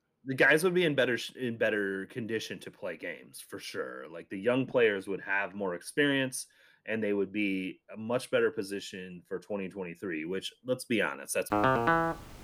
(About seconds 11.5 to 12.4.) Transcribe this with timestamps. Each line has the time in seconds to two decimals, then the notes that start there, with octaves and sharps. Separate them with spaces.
11.52 G#2
11.64 C3
11.75 A#2
11.87 E3